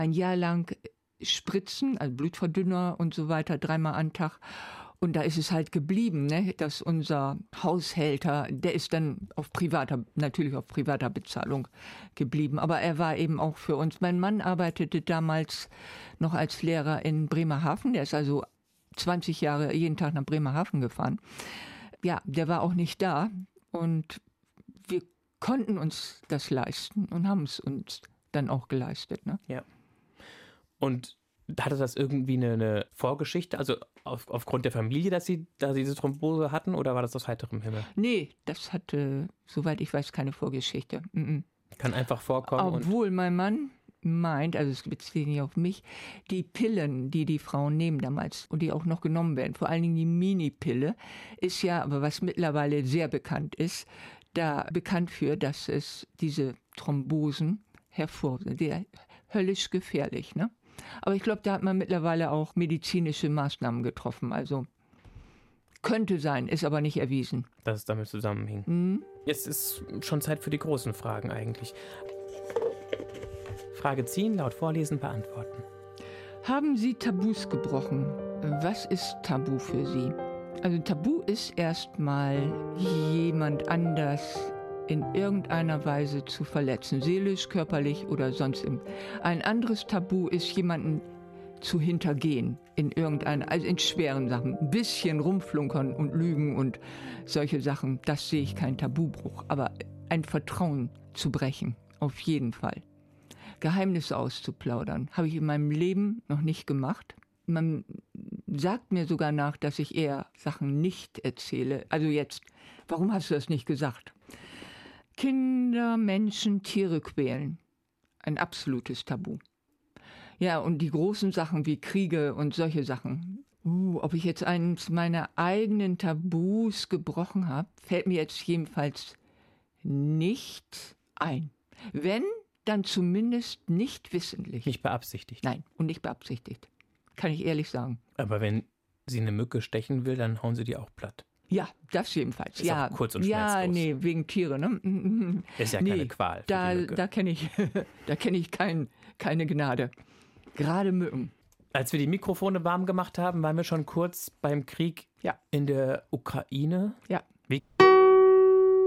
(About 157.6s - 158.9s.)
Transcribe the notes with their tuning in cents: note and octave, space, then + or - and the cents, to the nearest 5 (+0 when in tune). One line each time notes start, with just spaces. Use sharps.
F#4 +40